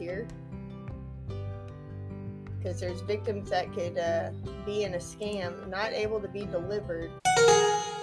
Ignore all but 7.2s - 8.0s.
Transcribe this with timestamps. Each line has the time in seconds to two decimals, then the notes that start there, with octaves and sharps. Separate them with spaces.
7.25 F#5
7.37 A#4
7.48 G#4